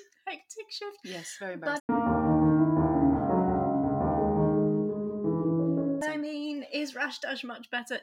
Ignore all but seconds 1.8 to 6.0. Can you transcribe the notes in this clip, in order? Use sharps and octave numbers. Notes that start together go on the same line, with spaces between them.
A#3
D#2
D#3
D#3
E4
D#2
C#3
C#2
F#3
C#2
C#3
C#2
D#2
G#3
D#3
G#3
G#3
G#3
G#3
E3
E3
C#4
C#4